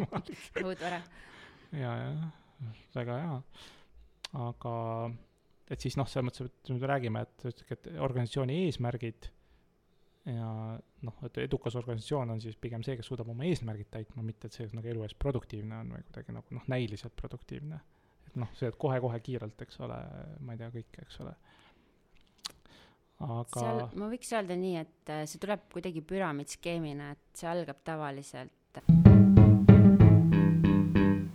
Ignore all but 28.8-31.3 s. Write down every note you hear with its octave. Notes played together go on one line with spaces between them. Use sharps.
E3
G#2 G3
G#2
G#2 G3
G3
G#2 E3
G2
G2
G2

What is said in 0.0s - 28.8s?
õudne ära. ja, ja väga hea, aga et siis noh, selles mõttes, et me räägime, et, et organisatsiooni eesmärgid ja noh, et edukas organisatsioon on siis pigem see, kes suudab oma eesmärgid täitma, mitte et see nagu elu ees produktiivne on või kuidagi nagu noh, näiliselt produktiivne. et noh, see, et kohe-kohe kiirelt, eks ole, ma ei tea, kõik, eks ole. Aga. seal ma võiks öelda nii, et äh, see tuleb kuidagi püramiidskeemina, et see algab tavaliselt